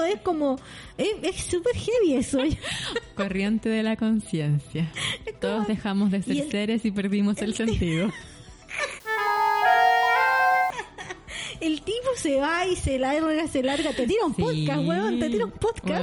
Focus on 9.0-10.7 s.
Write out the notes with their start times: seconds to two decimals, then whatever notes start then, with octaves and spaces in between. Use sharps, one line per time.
9.06 A4
9.17 G#4 B5
9.27 A#5
9.36 A5
9.46 A#5
9.62 F#5
9.66 A#4 F5
9.78 F#5
10.03 B5
10.15 C5 A5
10.27 G5
10.39 F#5
10.52 F#5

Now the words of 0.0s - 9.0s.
Es como, es es súper heavy eso. Corriente de la conciencia. Todos dejamos de y ser el- seres y perdimos el sentido.